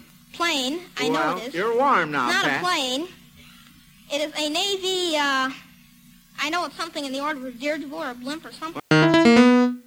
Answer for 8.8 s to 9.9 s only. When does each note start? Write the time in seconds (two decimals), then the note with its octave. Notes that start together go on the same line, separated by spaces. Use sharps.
8.91 D#3
9.02 E4
9.14 E4
9.25 A#3
9.36 B3